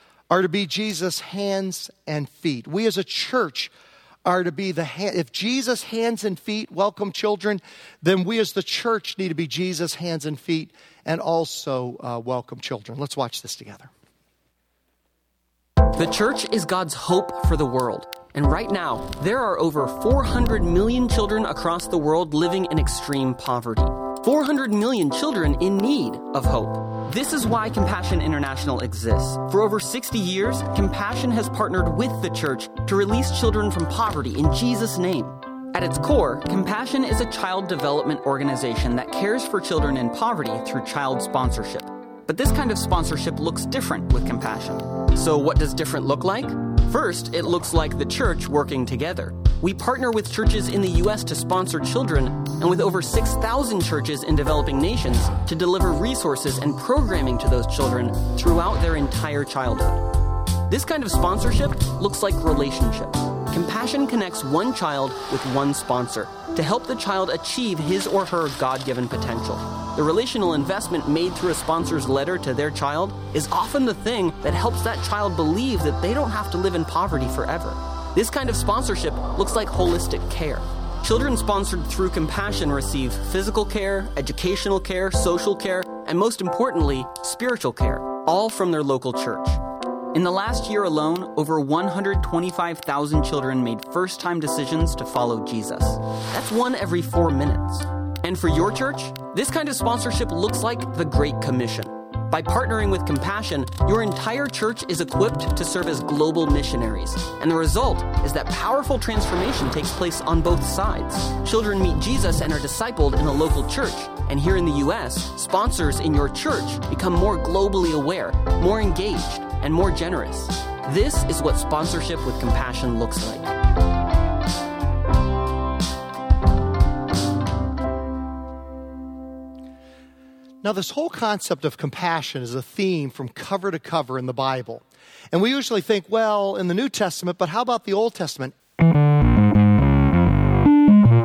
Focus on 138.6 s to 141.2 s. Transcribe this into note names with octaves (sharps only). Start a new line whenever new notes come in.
E3
D3
A#1
G#2
G#2
C#2
F2
G1
D4
G#3
A#2